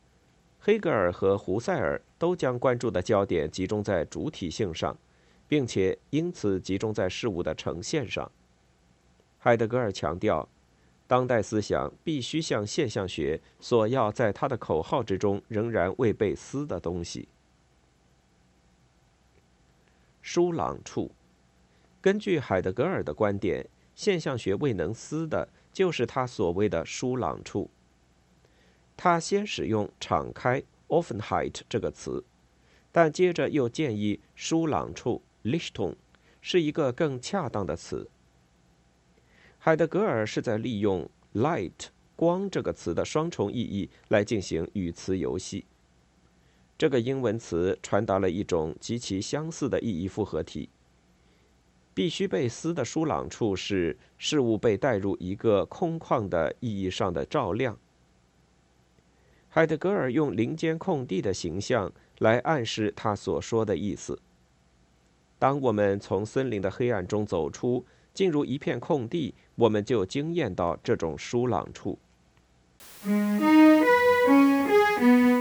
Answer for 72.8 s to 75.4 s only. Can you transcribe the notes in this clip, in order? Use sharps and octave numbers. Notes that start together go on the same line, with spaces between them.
G#3
D#4
B4
C#4
G#4
B3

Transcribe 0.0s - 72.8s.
黑格尔和胡塞尔都将关注的焦点集中在主体性上，并且因此集中在事物的呈现上。海德格尔强调，当代思想必须像现象学所要，在他的口号之中仍然未被思的东西。疏朗处，根据海德格尔的观点，现象学未能思的，就是他所谓的疏朗处。他先使用“敞开 ”（offenheit） 这个词，但接着又建议“疏朗处 ”（Lichtung） 是一个更恰当的词。海德格尔是在利用 “light” 光这个词的双重意义来进行语词游戏。这个英文词传达了一种极其相似的意义复合体。必须被撕的疏朗处是事物被带入一个空旷的意义上的照亮。海德格尔用林间空地的形象来暗示他所说的意思。当我们从森林的黑暗中走出。进入一片空地，我们就惊艳到这种疏朗处。